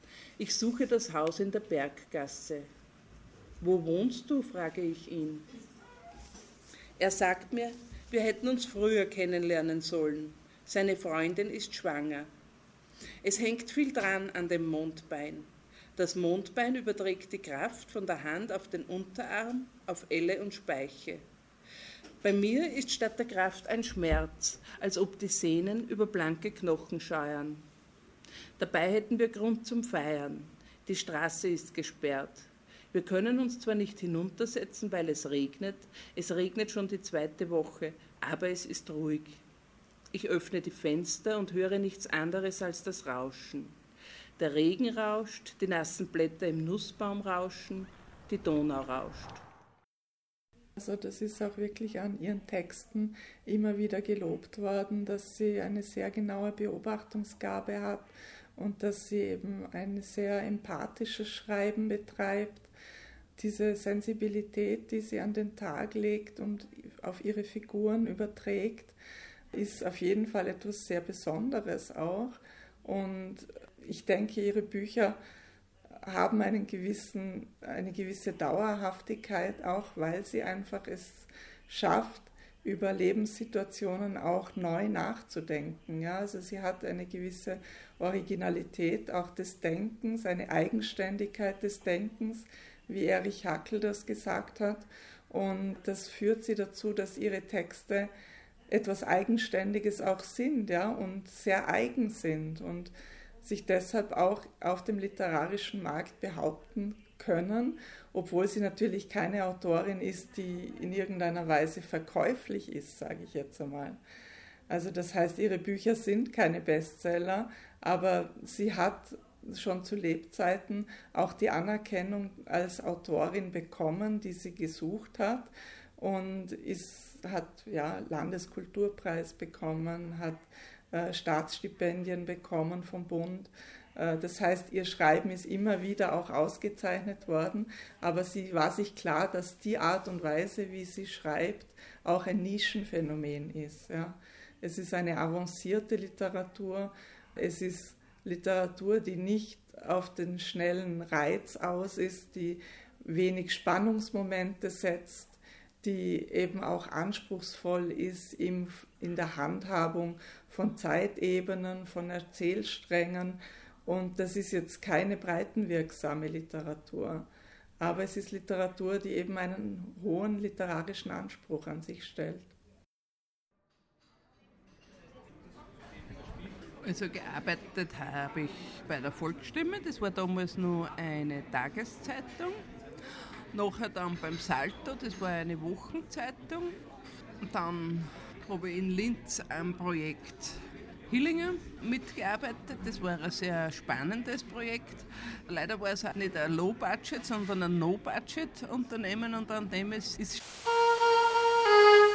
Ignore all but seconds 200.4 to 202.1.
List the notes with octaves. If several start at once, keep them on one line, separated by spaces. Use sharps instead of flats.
A#4
A#4
A#4
G#4